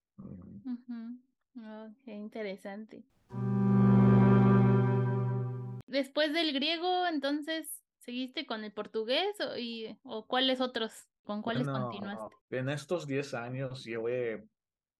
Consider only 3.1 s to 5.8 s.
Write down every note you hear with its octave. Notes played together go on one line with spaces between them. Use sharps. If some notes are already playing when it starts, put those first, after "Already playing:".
B2 G3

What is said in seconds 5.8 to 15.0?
Después del griego, entonces, ¿seguiste con el portugués o, y, o cuáles otros, con cuáles continuaste? Bueno, en estos 10 años yo he